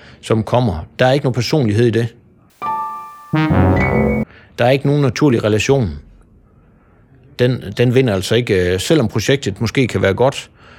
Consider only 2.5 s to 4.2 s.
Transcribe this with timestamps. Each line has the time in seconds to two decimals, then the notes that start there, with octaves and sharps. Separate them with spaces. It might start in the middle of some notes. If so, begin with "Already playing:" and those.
2.62 A5 D6
3.33 D#3
3.50 F#1 C2 F#2
3.76 C2 B6 C#7
3.92 F1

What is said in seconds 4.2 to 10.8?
Der er ikke nogen naturlig relation. den, den vinder altså ikke. Øh, selvom projektet måske kan være godt,